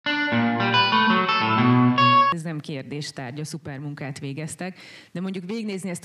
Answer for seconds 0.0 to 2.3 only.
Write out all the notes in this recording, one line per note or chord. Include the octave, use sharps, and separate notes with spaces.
D4
A#2
G3
B4
A3
F#3
A4
A2
B2
C#5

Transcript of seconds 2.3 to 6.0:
ez nem kérdéstárgy, a szuper munkát végeztek. De mondjuk végignézni ezt